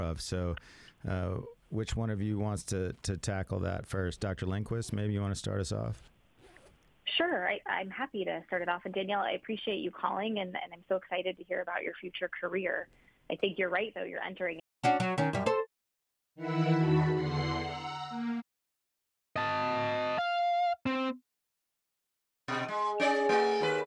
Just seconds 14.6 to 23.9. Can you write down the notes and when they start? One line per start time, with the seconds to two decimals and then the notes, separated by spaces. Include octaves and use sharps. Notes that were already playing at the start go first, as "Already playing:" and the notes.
14.84 C#4 D4 F#4
15.00 F#3
15.18 D#3 C#4
15.33 F#2 G3
15.46 A4 C5
16.36 D#3 E3 E4 F#5 B5 E6
16.76 E2 D#3 F#4 A5 B5 B6
17.14 E2 D3 F#5 C6 C7
17.61 F#5 A#5 E6
18.09 A#3
19.36 D#5 A5
20.18 F5
20.86 C4
22.48 B2
22.68 G#3
23.00 C#4 G#4 D5
23.29 A3 F#4
23.61 D#2 A#4 B4